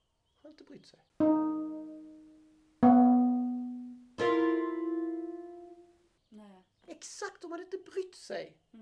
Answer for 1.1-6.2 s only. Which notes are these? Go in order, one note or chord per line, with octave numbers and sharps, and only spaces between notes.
D#4
B3
E4 F4 A#4